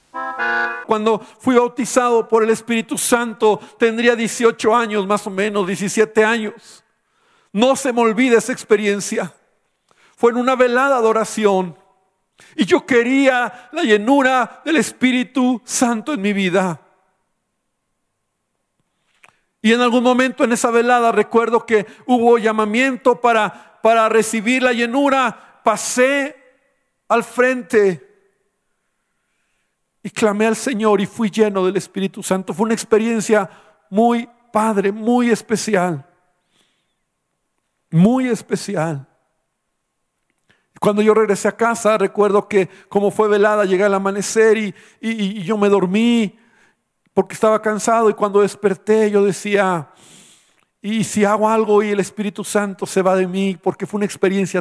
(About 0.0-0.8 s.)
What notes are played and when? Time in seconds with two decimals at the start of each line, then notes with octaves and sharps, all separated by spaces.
0.14 C4 E4
0.38 A#3 F4 B4 F5 G#5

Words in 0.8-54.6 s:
cuando fui bautizado por el Espíritu Santo, tendría 18 años más o menos, 17 años. No se me olvida esa experiencia. Fue en una velada de oración y yo quería la llenura del Espíritu Santo en mi vida. Y en algún momento en esa velada recuerdo que hubo llamamiento para, para recibir la llenura. Pasé al frente y clamé al Señor y fui lleno del Espíritu Santo. Fue una experiencia muy padre, muy especial. Muy especial. Cuando yo regresé a casa, recuerdo que como fue velada, llegué al amanecer y, y, yo me dormí porque estaba cansado y cuando desperté yo decía, y si hago algo y el Espíritu Santo se va de mí, porque fue una experiencia